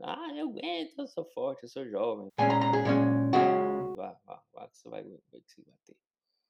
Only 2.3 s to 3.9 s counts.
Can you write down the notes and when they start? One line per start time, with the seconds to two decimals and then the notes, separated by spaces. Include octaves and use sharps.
2.38 A#2 G#3 C#4 G#5
2.50 A#5
2.61 A#5
2.73 G#4
2.85 A#2 G#3 C#4
3.33 C#2 C#3 G#3 C#4 F#4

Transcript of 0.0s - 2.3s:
Ah, eu aguento, eu sou forte, eu sou jovem.